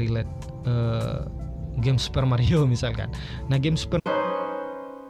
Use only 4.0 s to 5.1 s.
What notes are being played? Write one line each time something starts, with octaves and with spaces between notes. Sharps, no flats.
C#4 D#4 B4 C5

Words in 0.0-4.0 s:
relate uh, game Super Mario misalkan. Nah game Super